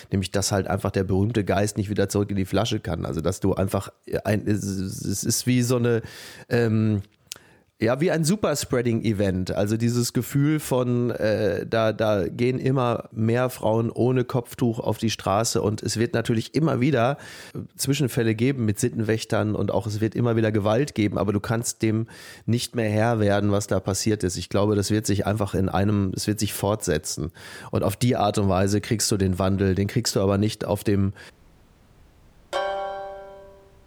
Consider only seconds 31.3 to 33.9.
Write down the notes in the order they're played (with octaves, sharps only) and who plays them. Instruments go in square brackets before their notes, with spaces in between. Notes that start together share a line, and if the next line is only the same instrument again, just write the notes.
[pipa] G3 C#5 G5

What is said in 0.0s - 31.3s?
nämlich dass halt einfach der berühmte Geist nicht wieder zurück in die Flasche kann. Also dass du einfach ein, es ist wie so eine ähm, ja, wie ein Superspreading-Event. Also dieses Gefühl von, äh, da, da gehen immer mehr Frauen ohne Kopftuch auf die Straße und es wird natürlich immer wieder Zwischenfälle geben mit Sittenwächtern und auch es wird immer wieder Gewalt geben, aber du kannst dem nicht mehr Herr werden, was da passiert ist. Ich glaube, das wird sich einfach in einem, es wird sich fortsetzen. Und auf die Art und Weise kriegst du den Wandel, den kriegst du aber nicht auf dem